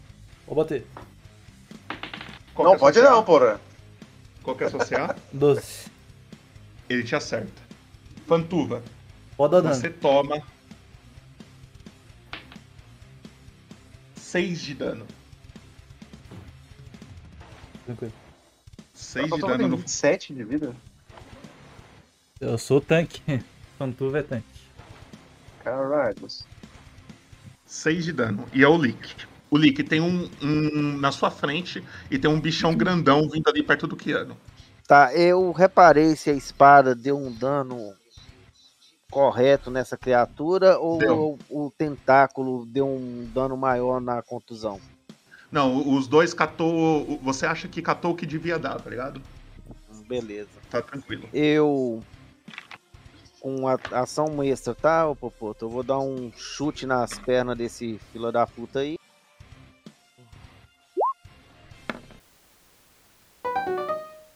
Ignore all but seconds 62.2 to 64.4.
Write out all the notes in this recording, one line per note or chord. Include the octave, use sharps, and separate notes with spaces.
B4
G5
F#4
D5
D#5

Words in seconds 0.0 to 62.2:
Vou bater. Qual Não, é pode não, porra. Qual que é a sua CA? 12. Ele te acerta. Fantuva, Pode dar dano. você toma 6 de dano. Tranquilo. 6 Só de dano com no 27 de vida. Eu sou tanque. Pantuva é tanque. Caralho. 6 de dano. E é o Lick. O Lick tem um, um na sua frente e tem um bichão grandão vindo ali perto do Kiano. Tá, eu reparei se a espada deu um dano correto nessa criatura ou Deu. o, o tentáculo deu um dano maior na contusão? Não, os dois catou. Você acha que catou o que devia dar, tá ligado? Beleza. Tá tranquilo. Eu. Com a ação extra, tá, ô Popoto? Eu vou dar um chute nas pernas desse fila da puta aí.